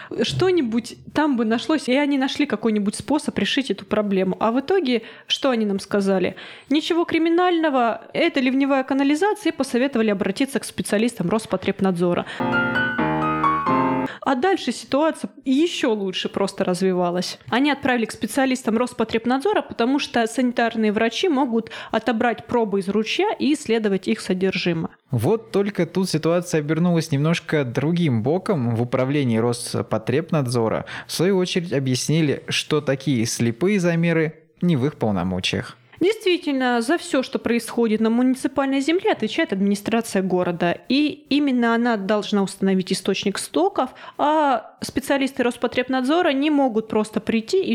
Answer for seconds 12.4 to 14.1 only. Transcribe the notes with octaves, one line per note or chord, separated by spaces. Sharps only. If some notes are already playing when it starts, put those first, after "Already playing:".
Already playing: C2 A#2 F3
F6
F#6
D#2 D#3
D#6
C#6
C#2 C3 F3 C6